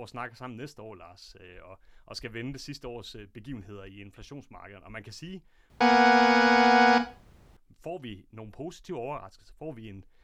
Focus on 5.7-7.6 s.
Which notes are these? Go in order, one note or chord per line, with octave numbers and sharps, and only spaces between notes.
A#3 B3 F#5 G#5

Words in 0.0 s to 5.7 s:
og snakker sammen næste år, Lars, øh, og, og skal vende det sidste års øh, begivenheder i inflationsmarkedet. Og man kan sige,